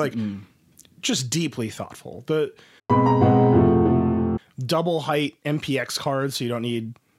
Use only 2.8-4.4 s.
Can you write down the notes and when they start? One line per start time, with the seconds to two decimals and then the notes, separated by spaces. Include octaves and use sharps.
2.90 B2 G#3 C4 B5
3.06 A#5
3.21 B2 G#3 C4 F#5
3.53 F2 C3 F3 A3
3.85 C3 F3 A3